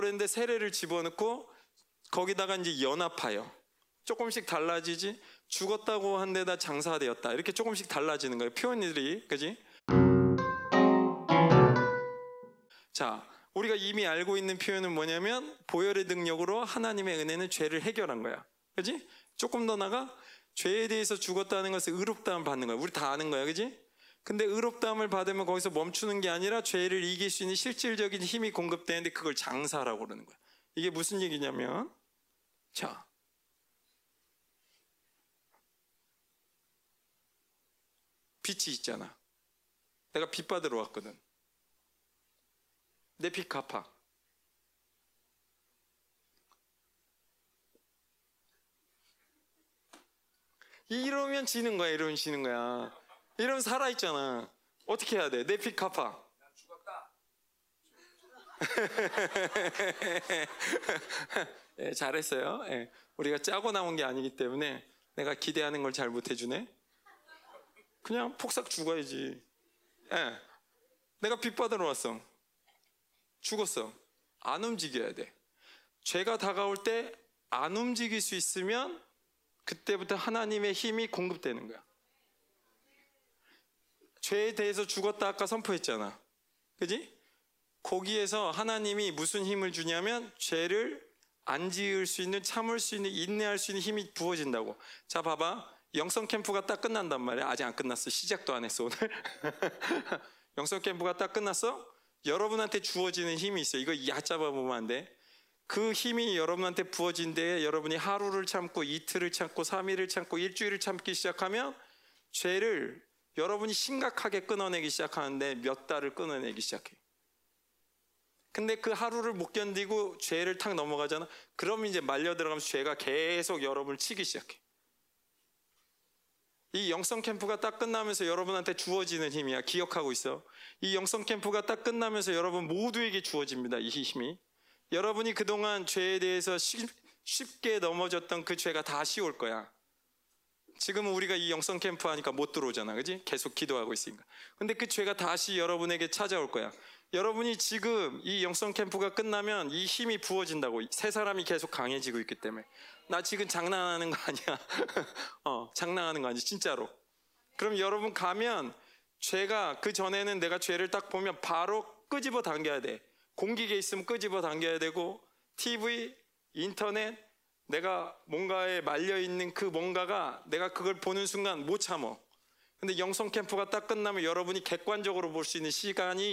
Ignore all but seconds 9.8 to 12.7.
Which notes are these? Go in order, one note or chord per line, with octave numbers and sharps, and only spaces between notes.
C2 F#2
C5
F#3 G#3 C4 D#5 A#5
E3 F3 C#4 E4
C#2 B2 F#3 A4 D5
B4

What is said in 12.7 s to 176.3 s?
자, 우리가 이미 알고 있는 표현은 뭐냐면 보혈의 능력으로 하나님의 은혜는 죄를 해결한 거야. 그지? 조금 더 나가 죄에 대해서 죽었다는 것을 의롭다함을 받는 거야. 우리 다 아는 거야. 그지? 근데 의롭다함을 받으면 거기서 멈추는 게 아니라 죄를 이길 수 있는 실질적인 힘이 공급되는데 그걸 장사라고 그러는 거야. 이게 무슨 얘기냐면 자. 빚이 있잖아. 내가 빚 받으러 왔거든. 내빚 갚아. 이러면 지는 거야, 이러면 지는 거야. 이러면 살아있잖아. 어떻게 해야 돼? 내빚 갚아. 예, 잘했어요. 예, 우리가 짜고 나온 게 아니기 때문에 내가 기대하는 걸잘 못해주네. 그냥 폭삭 죽어야지. 예, 내가 빚 받으러 왔어. 죽었어. 안 움직여야 돼. 죄가 다가올 때안 움직일 수 있으면 그때부터 하나님의 힘이 공급되는 거야. 죄에 대해서 죽었다 아까 선포했잖아. 그지? 거기에서 하나님이 무슨 힘을 주냐면 죄를 안 지을 수 있는 참을 수 있는 인내할 수 있는 힘이 부어진다고. 자 봐봐. 영성 캠프가 딱 끝난단 말이야. 아직 안 끝났어. 시작도 안 했어 오늘. 영성 캠프가 딱 끝났어. 여러분한테 주어지는 힘이 있어. 이거 얕잡아 보면 안 돼. 그 힘이 여러분한테 부어진 데 여러분이 하루를 참고 이틀을 참고 3일을 참고 일주일을 참기 시작하면 죄를 여러분이 심각하게 끊어내기 시작하는데 몇 달을 끊어내기 시작해. 근데 그 하루를 못 견디고 죄를 탁 넘어가잖아. 그럼 이제 말려 들어가면서 죄가 계속 여러분을 치기 시작해. 이 영성 캠프가 딱 끝나면서 여러분한테 주어지는 힘이야. 기억하고 있어. 이 영성 캠프가 딱 끝나면서 여러분 모두에게 주어집니다. 이 힘이. 여러분이 그동안 죄에 대해서 쉽게 넘어졌던 그 죄가 다시 올 거야. 지금은 우리가 이 영성 캠프 하니까 못 들어오잖아. 그지? 계속 기도하고 있으니까. 근데 그 죄가 다시 여러분에게 찾아올 거야. 여러분이 지금 이 영성 캠프가 끝나면 이 힘이 부어진다고. 세 사람이 계속 강해지고 있기 때문에. 나 지금 장난하는 거 아니야. 어, 장난하는 거 아니야. 진짜로. 그럼 여러분 가면 죄가 그 전에는 내가 죄를 딱 보면 바로 끄집어 당겨야 돼. 공기계 있으면 끄집어 당겨야 되고 TV, 인터넷 내가 뭔가에 말려 있는 그 뭔가가 내가 그걸 보는 순간 못 참어. 근데 영성 캠프가 딱 끝나면 여러분이 객관적으로 볼수 있는 시간이